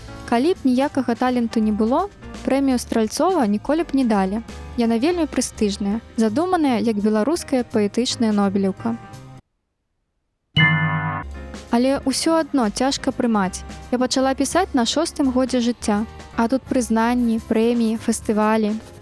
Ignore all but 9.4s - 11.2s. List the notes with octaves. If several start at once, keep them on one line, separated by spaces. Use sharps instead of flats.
G2 D#3 E3 B3 A6 C7 F#7